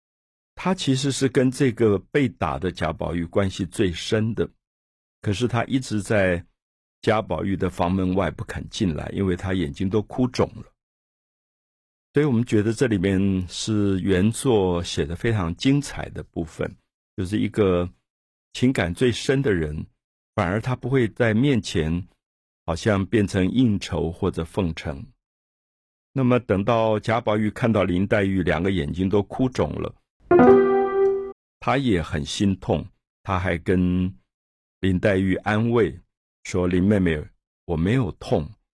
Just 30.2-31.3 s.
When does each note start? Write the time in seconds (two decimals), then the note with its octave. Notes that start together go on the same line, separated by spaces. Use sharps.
30.31 F4
30.39 B3
30.47 G4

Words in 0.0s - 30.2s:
她其实是跟这个被打的贾宝玉关系最深的，可是她一直在贾宝玉的房门外不肯进来，因为她眼睛都哭肿了。所以我们觉得这里面是原作写的非常精彩的部分，就是一个情感最深的人，反而他不会在面前好像变成应酬或者奉承。那么等到贾宝玉看到林黛玉两个眼睛都哭肿了，